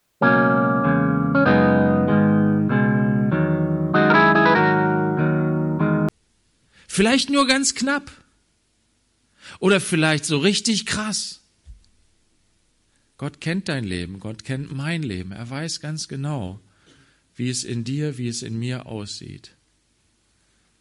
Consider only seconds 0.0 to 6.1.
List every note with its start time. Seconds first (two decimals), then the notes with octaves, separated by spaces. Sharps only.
0.21 C#2 B2 F#3 A#3 C#4
0.84 E2 C#3 G#3
1.35 C#4
1.45 F#2 C#3 G#3 B3 D#4
2.08 G#2 D#3 G#3
2.69 C#2 B2 G#3
3.31 E2 D#3 F#3
3.94 F#2 D#3 G#3 D#4 F#4
4.10 A#4
4.14 E4 G#4
4.35 E4 G#4
4.46 B4
4.55 G#2 D#3 F#3 F#4 A#4
5.17 D#2 D#3 F#3
5.80 E2 D#3 G#3